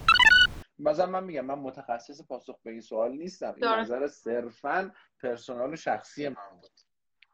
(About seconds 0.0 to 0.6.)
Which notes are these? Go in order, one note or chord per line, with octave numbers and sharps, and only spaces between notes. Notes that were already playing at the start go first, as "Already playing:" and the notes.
E6
F#6
B5
A5
F#6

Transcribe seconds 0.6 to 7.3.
مثلا من میگم من متخصص پاسخ به این سوال نیستم. این نظر صرفا پرسونال شخصی من بود.